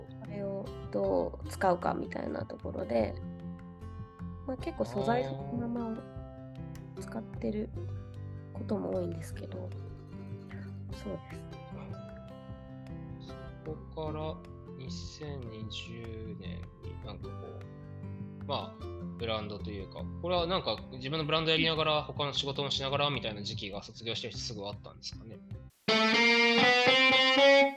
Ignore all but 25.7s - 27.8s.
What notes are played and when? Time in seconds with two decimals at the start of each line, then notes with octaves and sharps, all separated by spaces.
25.89 A3
26.14 A#3
26.58 C4
26.63 B3
26.87 C4
27.12 C4
27.38 C#4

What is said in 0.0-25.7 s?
これをどう使うかみたいなところで、まあ、結構素材そのままを使ってることも多いんですけど、そうです。そこから 2020年になんかこう、まあ、ブランドというか、これはなんか自分のブランドやりながら、他の仕事もしながらみたいな時期が卒業してすぐあったんですかね。